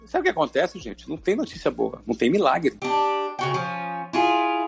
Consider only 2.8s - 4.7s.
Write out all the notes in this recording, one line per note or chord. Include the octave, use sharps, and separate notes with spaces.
D4 G4
C#3 F#4 G5
F3 C#4
E4 F4 G#4